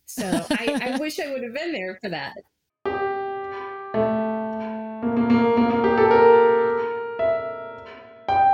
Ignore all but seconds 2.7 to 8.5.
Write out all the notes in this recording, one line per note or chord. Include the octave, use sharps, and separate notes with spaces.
G4
A3
A#3
A#3
A#3
A#3
A#3
G4
A4
A#4
E5
G5